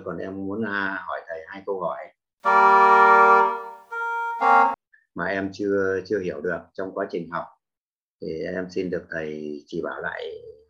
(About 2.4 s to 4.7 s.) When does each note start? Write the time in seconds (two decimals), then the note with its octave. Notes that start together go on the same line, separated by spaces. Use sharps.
2.45 G3 A#3 A#4 D5
3.91 A#4
4.40 A#3 C4 C#4 F5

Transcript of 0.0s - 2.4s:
Còn em muốn à, hỏi thầy hai câu hỏi